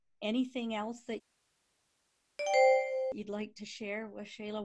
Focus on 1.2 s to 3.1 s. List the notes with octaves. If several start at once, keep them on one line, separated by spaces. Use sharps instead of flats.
D5
G5
C5